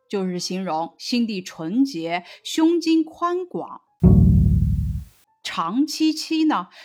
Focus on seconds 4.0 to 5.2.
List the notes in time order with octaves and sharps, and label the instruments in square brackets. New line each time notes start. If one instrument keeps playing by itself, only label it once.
[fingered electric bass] A1 D2 G2 F#3